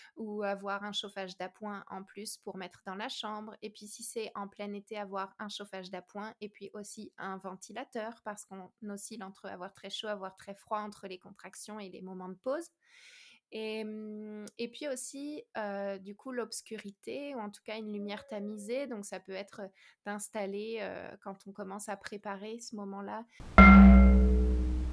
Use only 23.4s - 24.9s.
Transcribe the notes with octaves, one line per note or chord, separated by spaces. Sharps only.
B1 G3